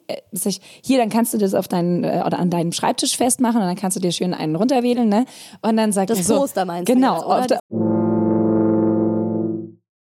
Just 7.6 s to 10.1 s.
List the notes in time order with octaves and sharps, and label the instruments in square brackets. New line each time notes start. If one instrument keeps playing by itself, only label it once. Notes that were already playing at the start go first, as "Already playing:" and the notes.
[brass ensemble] A2 E3 F3 G3